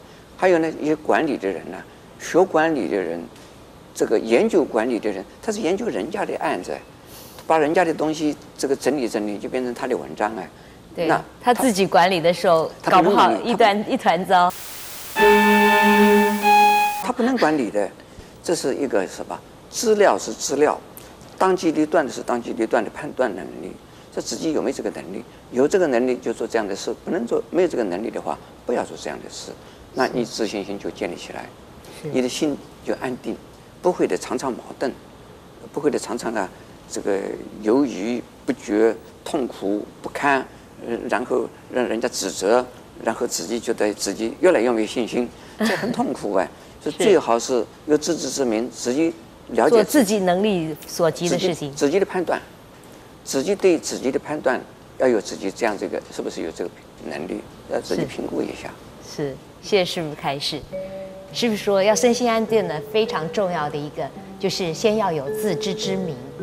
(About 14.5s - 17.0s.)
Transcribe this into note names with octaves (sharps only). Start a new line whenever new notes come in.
G#3 A5
G#5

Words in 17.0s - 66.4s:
他不能管理的，这是一个什么？资料是资料，当机立断的是当机立断的判断能力。这自己有没有这个能力？有这个能力就做这样的事，不能做没有这个能力的话，不要做这样的事。那你自信心就建立起来，你的心就安定，不会的常常矛盾，不会的常常啊这个犹豫不决、痛苦不堪，然后让人家指责，然后自己觉得自己越来越没有信心，这很痛苦哎。所以最好是有自知之明，自己了解自己能力所及的事情，自己的判断，自己对自己的判断要有自己这样这个是不是有这个能力，要自己评估一下。是，谢谢师傅开示。是不是说要身心安定呢，非常重要的一个就是先要有自知之明